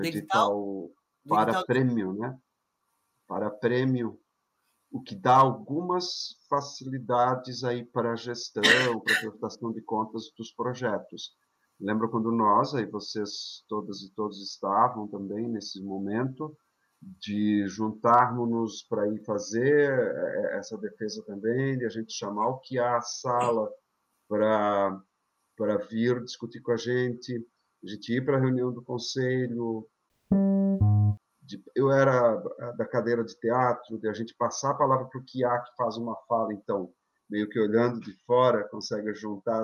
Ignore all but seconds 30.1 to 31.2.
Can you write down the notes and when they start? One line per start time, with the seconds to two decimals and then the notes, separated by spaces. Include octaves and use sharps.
30.31 G3
30.81 G#2